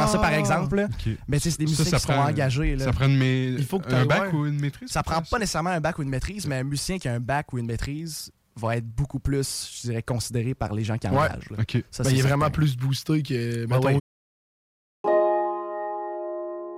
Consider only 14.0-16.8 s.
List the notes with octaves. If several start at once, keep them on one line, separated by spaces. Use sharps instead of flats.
G#3 F4 D#5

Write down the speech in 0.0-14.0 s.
prends ça par exemple. là. OK. Mais tu sais, c'est des Ça, musiciens ça qui seront prend- engagés. Là. Ça prend une Il faut que un bac ou une maîtrise? Ça prend pas nécessairement un bac ou une maîtrise, mais un musicien qui a un bac ou une maîtrise, va être beaucoup plus, je dirais, considéré par les gens qui Ouais. engagent. Ça, Ben, il est vraiment plus boosté que, mettons, ouais.